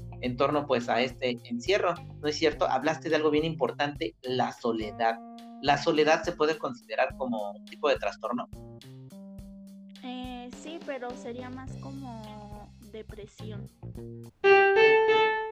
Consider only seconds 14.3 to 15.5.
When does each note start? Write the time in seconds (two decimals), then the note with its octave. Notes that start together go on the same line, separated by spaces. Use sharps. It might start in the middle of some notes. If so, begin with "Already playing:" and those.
14.44 G4
14.76 A4
15.09 A4